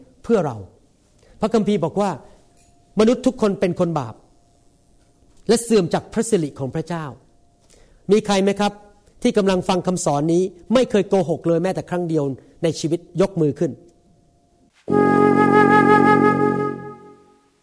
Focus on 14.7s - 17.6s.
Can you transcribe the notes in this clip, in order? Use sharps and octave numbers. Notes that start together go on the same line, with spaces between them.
F#1 G#4